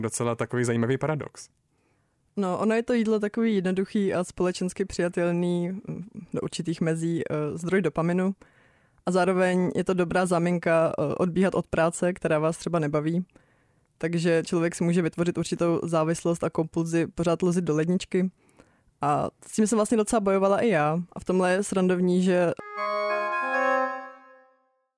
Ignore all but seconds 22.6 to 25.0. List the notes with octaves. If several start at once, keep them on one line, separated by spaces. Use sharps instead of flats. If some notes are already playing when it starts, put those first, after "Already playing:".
Already playing: G#4
G#3 C#6
F4 G#5
G#5
C4
C#5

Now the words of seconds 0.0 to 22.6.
docela takový zajímavý paradox. No, ono je to jídlo takový jednoduchý a společensky přijatelný mm, do určitých mezí uh, zdroj dopaminu a zároveň je to dobrá záminka uh, odbíhat od práce, která vás třeba nebaví. Takže člověk si může vytvořit určitou závislost a kompulzi pořád lozit do ledničky. A s tím jsem vlastně docela bojovala i já. A v tomhle je srandovní, že